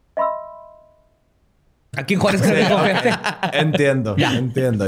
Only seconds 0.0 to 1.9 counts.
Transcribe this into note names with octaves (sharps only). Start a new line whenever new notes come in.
D#5 E5 B5 C6 E6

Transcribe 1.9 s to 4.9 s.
Aquí en Juárez creo que gente. Entiendo, entiendo.